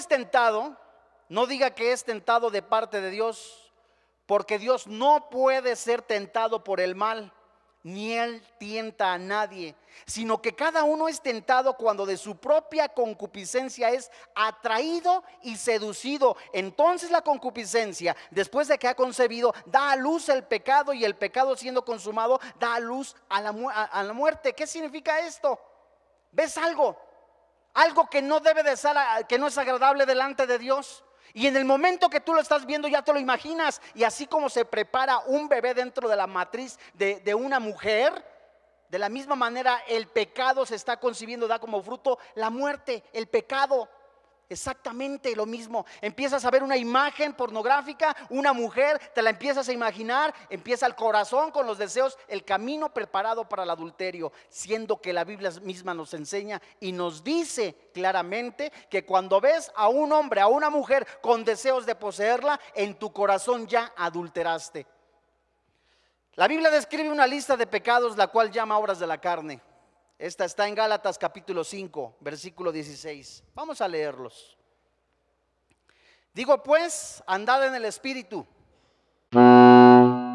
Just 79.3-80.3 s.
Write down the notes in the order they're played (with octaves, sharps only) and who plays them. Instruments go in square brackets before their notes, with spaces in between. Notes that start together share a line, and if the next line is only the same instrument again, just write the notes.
[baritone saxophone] B2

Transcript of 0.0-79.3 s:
es tentado, no diga que es tentado de parte de Dios, porque Dios no puede ser tentado por el mal ni él tienta a nadie, sino que cada uno es tentado cuando de su propia concupiscencia es atraído y seducido. Entonces la concupiscencia, después de que ha concebido, da a luz el pecado y el pecado siendo consumado, da a luz a la, a la muerte. ¿Qué significa esto? ¿Ves algo? Algo que no debe de ser, que no es agradable delante de Dios. Y en el momento que tú lo estás viendo ya te lo imaginas. Y así como se prepara un bebé dentro de la matriz de, una mujer, de la misma manera el pecado se está concibiendo, da como fruto la muerte, el pecado. Exactamente lo mismo. Empiezas a ver una imagen pornográfica, una mujer, te la empiezas a imaginar, empieza el corazón con los deseos, el camino preparado para el adulterio, siendo que la Biblia misma nos enseña y nos dice claramente que cuando ves a un hombre, a una mujer con deseos de poseerla, en tu corazón ya adulteraste. La Biblia describe una lista de pecados, la cual llama obras de la carne. Esta está en Gálatas capítulo 5, versículo 16. Vamos a leerlos. Digo pues, andad en el Espíritu